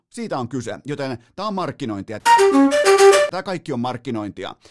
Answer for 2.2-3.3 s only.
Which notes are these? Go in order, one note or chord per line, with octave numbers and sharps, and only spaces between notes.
A#5
G4
C#4
D5
G4
G4
D5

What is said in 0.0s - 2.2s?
Siitä on kyse. Joten tämä on markkinointia.